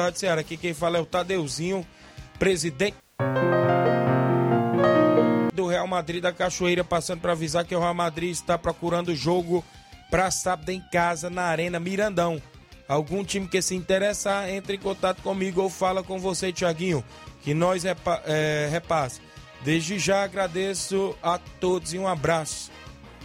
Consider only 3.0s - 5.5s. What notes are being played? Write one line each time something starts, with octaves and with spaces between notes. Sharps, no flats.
C3 C#5
C5
F3
D#5
C3
F5
A#3 D#5
C3
F3
A#2 F5
F3 C#5
D#5
D#4
A#3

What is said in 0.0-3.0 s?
Rádio Ceará. Aqui quem fala é o Tadeuzinho, presidente